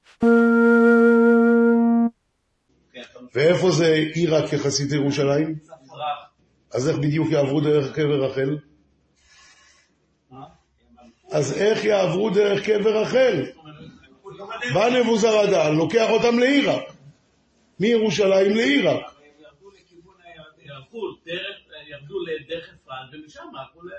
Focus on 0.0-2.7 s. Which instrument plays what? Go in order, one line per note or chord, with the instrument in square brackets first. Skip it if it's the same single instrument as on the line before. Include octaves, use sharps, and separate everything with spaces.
[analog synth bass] A#3 [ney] A#4